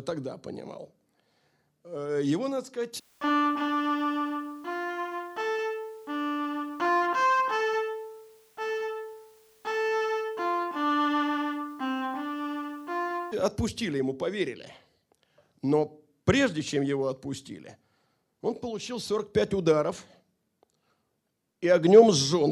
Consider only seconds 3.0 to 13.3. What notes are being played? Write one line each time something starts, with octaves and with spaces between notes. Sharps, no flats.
D4
D4
F4
A4
D4
F4
C5
A4
A4
A4
F4
D4
C4
D4
F4